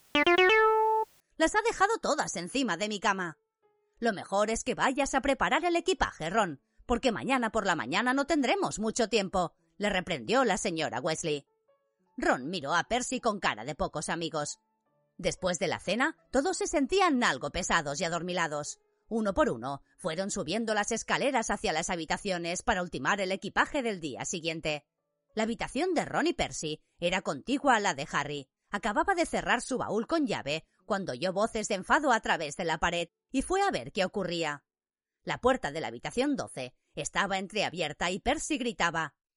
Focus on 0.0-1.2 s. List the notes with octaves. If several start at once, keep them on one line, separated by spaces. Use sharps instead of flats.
D4
F4
F#4
A4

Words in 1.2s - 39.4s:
Las ha dejado todas encima de mi cama. Lo mejor es que vayas a preparar el equipaje, Ron porque mañana por la mañana no tendremos mucho tiempo, le reprendió la señora Wesley. Ron miró a Percy con cara de pocos amigos. Después de la cena, todos se sentían algo pesados y adormilados. Uno por uno, fueron subiendo las escaleras hacia las habitaciones para ultimar el equipaje del día siguiente. La habitación de Ron y Percy era contigua a la de Harry. Acababa de cerrar su baúl con llave cuando oyó voces de enfado a través de la pared y fue a ver qué ocurría. La puerta de la habitación 12 estaba entreabierta y Percy gritaba